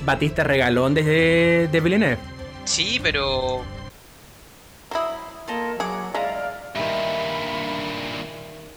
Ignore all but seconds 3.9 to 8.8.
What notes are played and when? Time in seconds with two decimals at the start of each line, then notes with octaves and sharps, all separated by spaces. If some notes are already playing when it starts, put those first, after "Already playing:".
4.91 F#3 E4 C5 B5 D#6
5.48 A#3 F4 A4 D#5
5.80 F#3 G#4 F#5 D6
6.14 G#3 E4 D5 F5 A#5
6.75 G2 A#2 D#3 G3 E5 B5